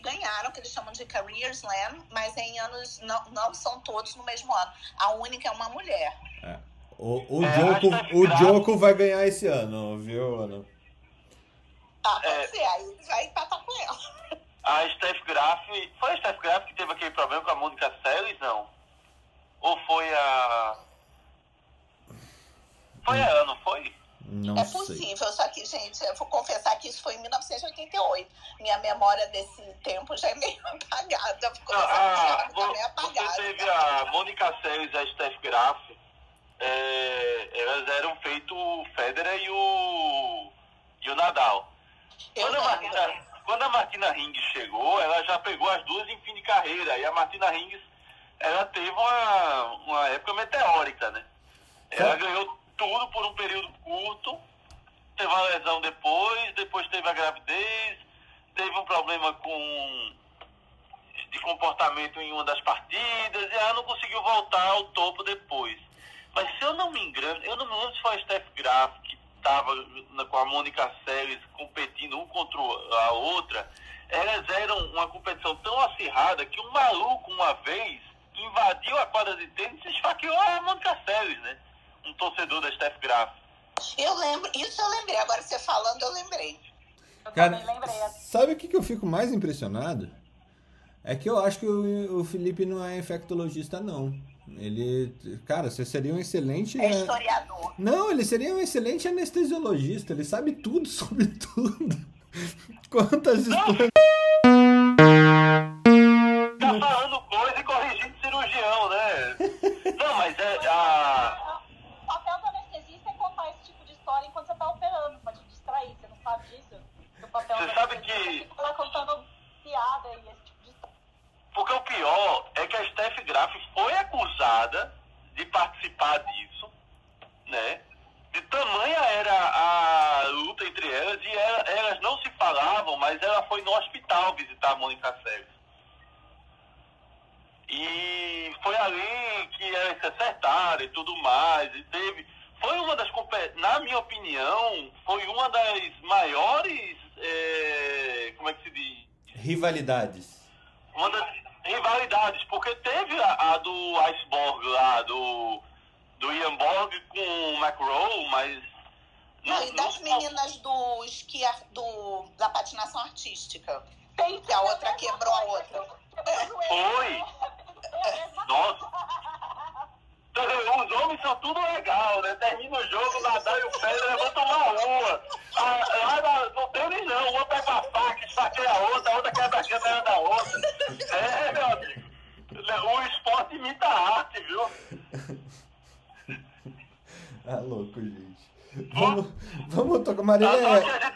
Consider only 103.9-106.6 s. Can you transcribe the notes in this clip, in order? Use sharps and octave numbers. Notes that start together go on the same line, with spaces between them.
D#5
B3
D#3
A#3